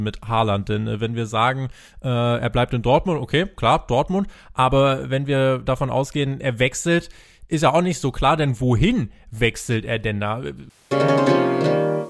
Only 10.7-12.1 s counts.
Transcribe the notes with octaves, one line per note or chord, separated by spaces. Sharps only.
C#3 G3 A#3 C#4
D#3 D#4
C#4 C#5
C4 C5
C3 F3 A#3 C#4 C#5
D#3 G3 A#3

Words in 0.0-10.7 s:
mit Haaland. Denn äh, wenn wir sagen, äh, er bleibt in Dortmund, okay, klar, Dortmund, aber wenn wir davon ausgehen, er wechselt, ist ja auch nicht so klar, denn wohin wechselt er denn da?